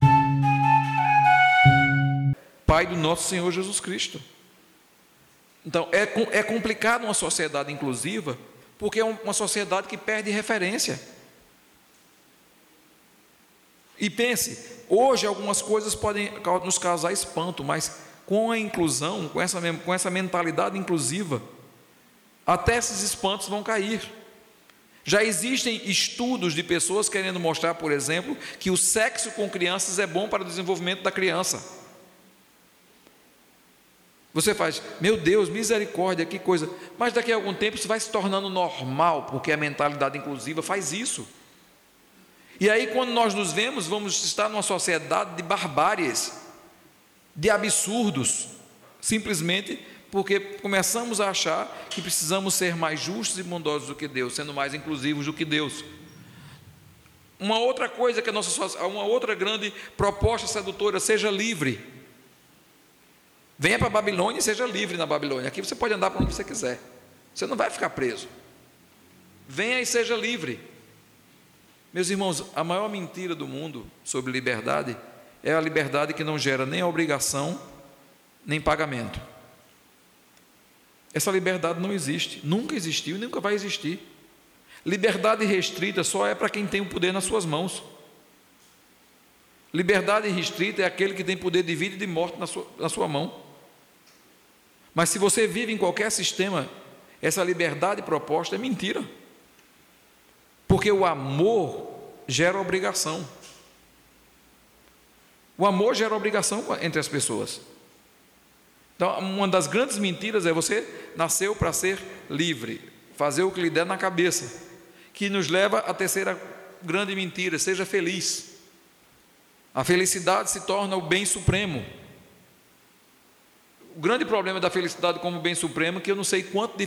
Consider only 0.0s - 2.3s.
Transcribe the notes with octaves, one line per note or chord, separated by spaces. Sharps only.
C#3 A5
G#5
A5
A5
F#5
G#5
F#5
C#3